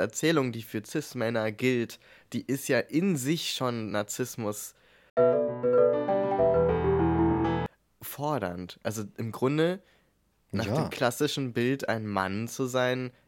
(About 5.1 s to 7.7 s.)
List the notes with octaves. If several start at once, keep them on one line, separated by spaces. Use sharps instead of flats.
B2 B4 E5
B2 A4 D5
B2
B2 B4
B4
B2 A4 D5
D4
G3 D5 G5
G3
G5
E1 B4 E5
E2 B4
E2 A4
E1 G4
E2 E4
A3 E4
E1
E4
E3